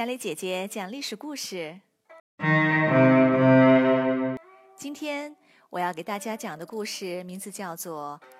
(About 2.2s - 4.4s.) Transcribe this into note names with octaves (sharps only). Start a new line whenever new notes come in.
D#3
C3
C3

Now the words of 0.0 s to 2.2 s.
小磊姐姐讲历史故事。